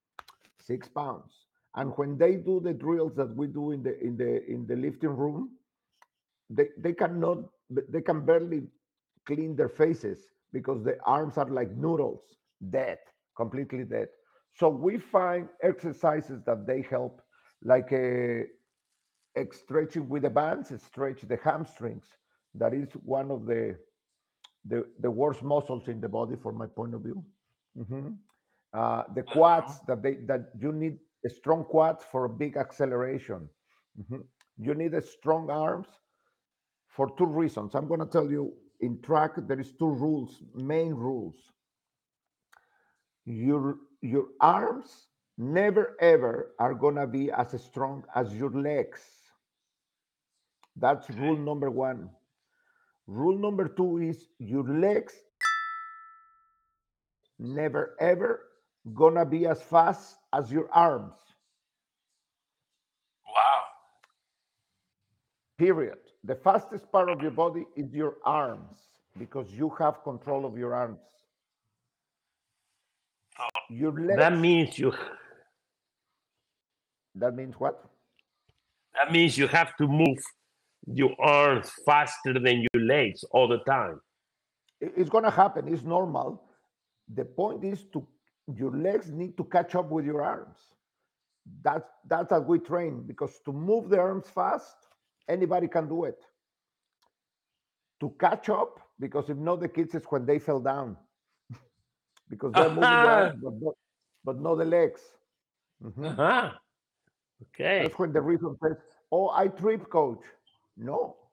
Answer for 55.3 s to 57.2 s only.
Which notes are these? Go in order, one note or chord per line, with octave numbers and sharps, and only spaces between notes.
E6 A6 B6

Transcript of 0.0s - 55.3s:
Six pounds. And when they do the drills that we do in the in the in the lifting room they they cannot they can barely clean their faces because the arms are like noodles dead completely dead. So we find exercises that they help like a, a stretching with the bands stretch the hamstrings that is one of the the, the worst muscles in the body from my point of view Mhm. uh, the quads that they that you need a strong quads for a big acceleration Mhm. you need a strong arms for two reasons. I'm going to tell you in track there is two rules, main rules. Your your arms never ever are going to be as strong as your legs. That's rule number 1. Rule number 2 is your legs